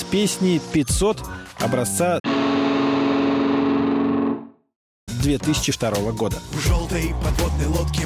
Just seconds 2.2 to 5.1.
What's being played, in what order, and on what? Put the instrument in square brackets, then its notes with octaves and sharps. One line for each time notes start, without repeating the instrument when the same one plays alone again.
[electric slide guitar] A#3 C#4 F4 G#4 A4 E5